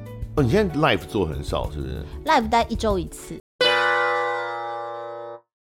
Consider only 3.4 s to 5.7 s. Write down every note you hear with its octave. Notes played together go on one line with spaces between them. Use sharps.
A#2 B4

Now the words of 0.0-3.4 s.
哦，你现在 live 做很少是不是？live 大概一周一次。